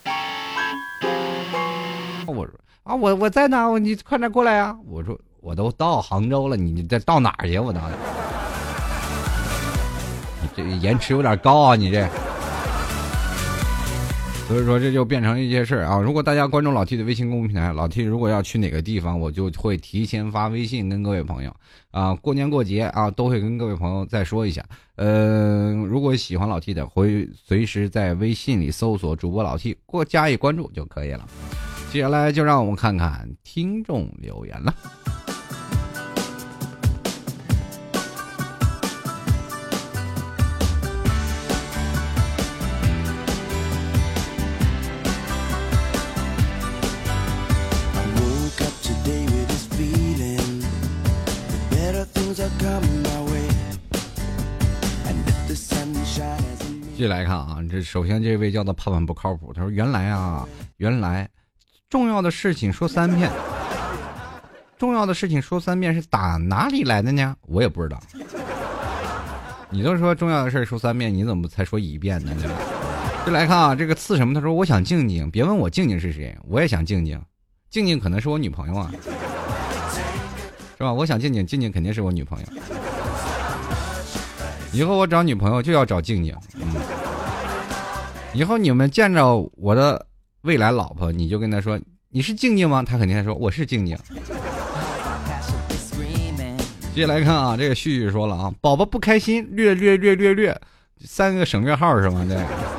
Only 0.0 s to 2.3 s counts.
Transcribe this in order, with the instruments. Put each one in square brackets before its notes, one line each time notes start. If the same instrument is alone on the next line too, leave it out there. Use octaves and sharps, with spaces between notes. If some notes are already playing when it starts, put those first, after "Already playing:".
[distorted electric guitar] C#4 A4 [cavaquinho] G5 A#5 C#6
[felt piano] B5 G6 G#6
[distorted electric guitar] F3 F#3 [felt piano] C4 G4 [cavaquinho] G#4 B4 F5
[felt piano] B4 C#6 C7 [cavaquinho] G#5 C6